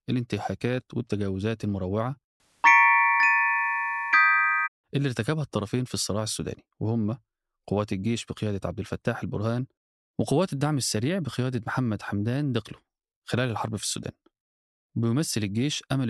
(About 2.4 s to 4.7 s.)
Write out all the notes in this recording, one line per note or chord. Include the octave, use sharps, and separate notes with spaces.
A#5 C#6 A6 B6 C#7 D7
A6 D#7
D#6 G6 G#6 B6 D7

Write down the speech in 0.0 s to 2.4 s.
الانتهاكات والتجاوزات المروعة